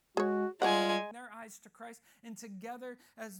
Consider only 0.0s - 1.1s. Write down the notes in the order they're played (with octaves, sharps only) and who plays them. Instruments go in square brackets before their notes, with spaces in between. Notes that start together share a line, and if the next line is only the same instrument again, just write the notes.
[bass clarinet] G#3 [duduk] F#4 [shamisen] G#4 C#5
[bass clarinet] G3 [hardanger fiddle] G#3 G#5 [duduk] F4 [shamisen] C#5 D5 F#5